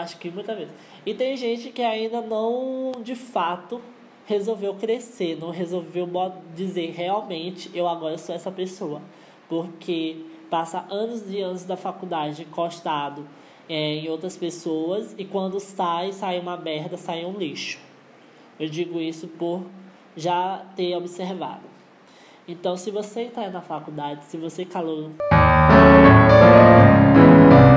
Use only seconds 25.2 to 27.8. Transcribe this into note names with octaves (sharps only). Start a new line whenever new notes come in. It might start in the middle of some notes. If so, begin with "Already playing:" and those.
Already playing: D5
D#2
C#3 F#3 A3 C#4
A2 C#5
D5
F3 A#3
D#5
C#2
C#3 E3 G#3 B3
C2 D5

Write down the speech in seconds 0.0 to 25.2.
acho que muitas vezes. E tem gente que ainda não, de fato, resolveu crescer, não resolveu dizer realmente eu agora sou essa pessoa. Porque passa anos e anos da faculdade encostado é, em outras pessoas e quando sai, sai uma merda, sai um lixo. Eu digo isso por já ter observado. Então, se você está na faculdade, se você calor,